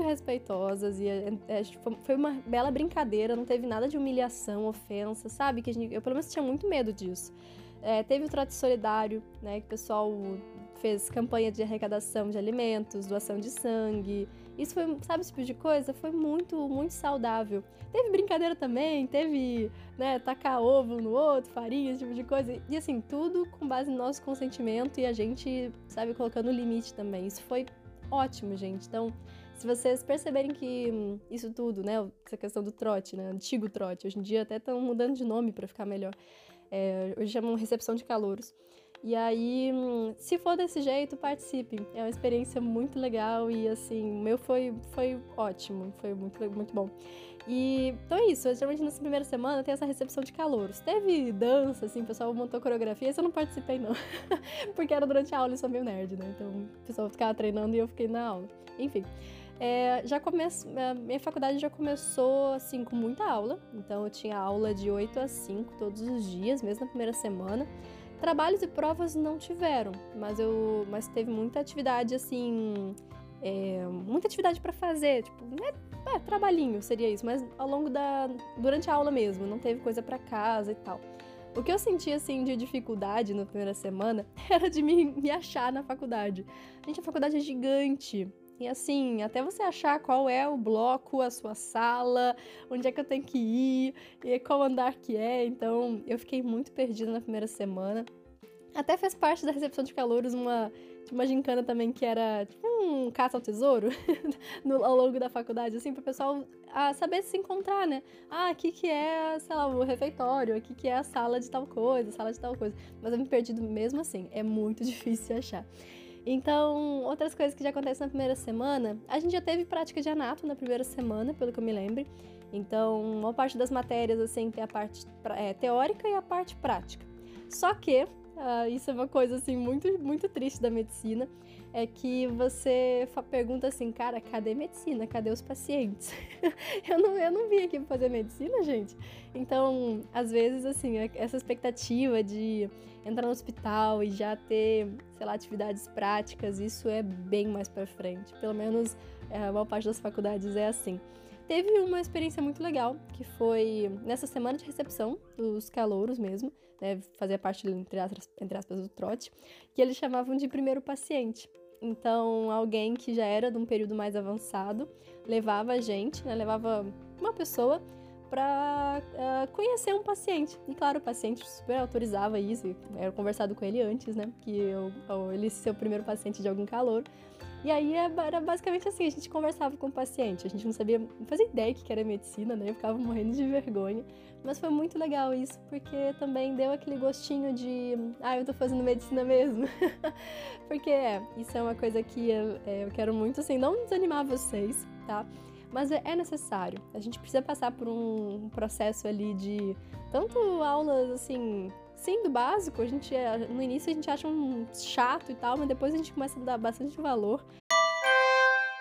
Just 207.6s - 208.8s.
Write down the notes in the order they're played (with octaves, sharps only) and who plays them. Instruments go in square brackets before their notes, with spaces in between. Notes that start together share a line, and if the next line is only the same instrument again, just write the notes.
[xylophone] E5 B5 D6
[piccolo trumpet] C5 [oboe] G5 [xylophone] D7 G7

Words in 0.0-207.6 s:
respeitosas e é, é, foi uma bela brincadeira, não teve nada de humilhação, ofensa, sabe? Que gente, eu pelo menos tinha muito medo disso. É, teve o trote solidário, né? Que o pessoal fez campanha de arrecadação de alimentos, doação de sangue. Isso foi, sabe, esse tipo de coisa? Foi muito, muito saudável. Teve brincadeira também, teve, né, tacar ovo no outro, farinha, esse tipo de coisa. E assim, tudo com base no nosso consentimento e a gente, sabe, colocando limite também. Isso foi ótimo, gente. Então, se vocês perceberem que isso tudo, né, essa questão do trote, né, antigo trote, hoje em dia até estão mudando de nome para ficar melhor. É, hoje chamam recepção de calouros. E aí, se for desse jeito, participe. É uma experiência muito legal e assim, o meu foi, foi ótimo, foi muito, muito bom. E então é isso, geralmente nessa primeira semana tem essa recepção de calouros. Teve dança, assim, o pessoal montou coreografia, eu não participei não, porque era durante a aula e sou meio nerd, né? Então o pessoal ficava treinando e eu fiquei na aula. Enfim. É, já começou, minha faculdade já começou assim com muita aula, então eu tinha aula de 8 a 5 todos os dias, mesmo na primeira semana. Trabalhos e provas não tiveram, mas eu, mas teve muita atividade assim, é, muita atividade para fazer, tipo, é, é, trabalhinho seria isso, mas ao longo da durante a aula mesmo, não teve coisa para casa e tal. O que eu senti, assim, de dificuldade na primeira semana era de me, me achar na faculdade. Gente, a faculdade é gigante. E assim, até você achar qual é o bloco, a sua sala, onde é que eu tenho que ir, e qual andar que é. Então, eu fiquei muito perdida na primeira semana. Até fez parte da recepção de calouros uma, uma gincana também que era tipo um caça ao tesouro no, ao longo da faculdade, assim, para o pessoal a saber se encontrar, né? Ah, aqui que é, sei lá, o refeitório, aqui que é a sala de tal coisa, sala de tal coisa. Mas eu me perdi mesmo assim, é muito difícil achar. Então, outras coisas que já acontecem na primeira semana, a gente já teve prática de anato na primeira semana, pelo que eu me lembro. Então, uma parte das matérias, assim, tem a parte é, teórica e a parte prática. Só que Uh, isso é uma coisa assim muito muito triste da medicina, é que você pergunta assim, cara, cadê medicina? Cadê os pacientes? eu não eu não vim aqui fazer medicina, gente. Então, às vezes assim, é, essa expectativa de entrar no hospital e já ter, sei lá, atividades práticas, isso é bem mais para frente. Pelo menos é, a maior parte das faculdades é assim teve uma experiência muito legal, que foi nessa semana de recepção dos calouros mesmo, né, fazia parte, entre aspas, entre aspas, do trote, que eles chamavam de primeiro paciente. Então, alguém que já era de um período mais avançado levava a gente, né, levava uma pessoa para uh, ah, conhecer um paciente. E claro, o paciente super autorizava isso, era conversado com ele antes, né, que eu, ele ser o primeiro paciente de algum calor. E aí é era basicamente assim, a gente conversava com o paciente, a gente não sabia, não fazia ideia que era medicina, né? Eu ficava morrendo de vergonha. Mas foi muito legal isso, porque também deu aquele gostinho de, ah, eu tô fazendo medicina mesmo. porque é, isso é uma coisa que eu, é, eu quero muito, assim, não desanimar vocês, tá? Mas é, é necessário. A gente precisa passar por um processo ali de tanto aulas assim Sim, do básico, a gente é, no início a gente acha um chato e tal, mas depois a gente começa a dar bastante valor